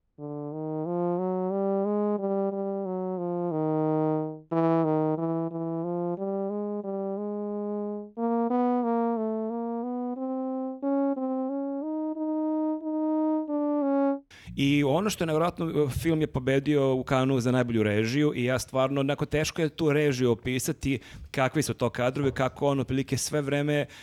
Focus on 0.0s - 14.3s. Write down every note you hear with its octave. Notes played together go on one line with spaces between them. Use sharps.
D3
D#3
F3
F#3
G3
G#3
G3
G3
F#3
F3
D#3
E3
D#3
E3
E3
F3
G3
G#3
G3
G#3
A#3
B3
A#3
A3
A#3
B3
C4
C#4
C4
C#4
D#4
D#4
D#4
D4
C#4